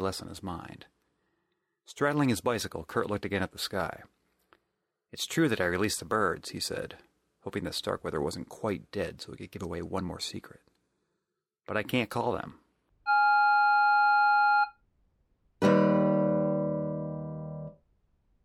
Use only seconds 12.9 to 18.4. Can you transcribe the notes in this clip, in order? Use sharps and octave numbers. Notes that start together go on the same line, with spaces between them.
G#5 F6
D#2 B2 G3 B4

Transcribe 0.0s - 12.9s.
less on his mind. Straddling his bicycle, Kurt looked again at the sky. It's true that I released the birds, he said, hoping that Starkweather wasn't quite dead so he could give away one more secret. But I can't call them.